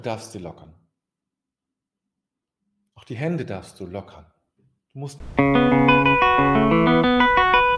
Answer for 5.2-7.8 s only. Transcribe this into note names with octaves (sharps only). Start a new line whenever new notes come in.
C#3
B3
C#3
B4
B4
F#4
C#3
A3
E3
B3
B3
B4
F#4
B4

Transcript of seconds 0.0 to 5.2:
darfst sie lockern. Auch die Hände darfst du lockern. Du musst